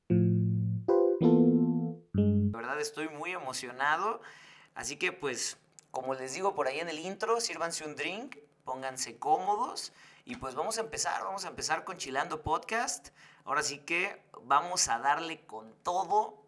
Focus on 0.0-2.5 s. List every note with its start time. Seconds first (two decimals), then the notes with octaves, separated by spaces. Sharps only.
0.10 A2 F3
0.88 F4 G4 B4 C5
1.21 E3 A#3 B3 F4 A4
2.14 G2 G#3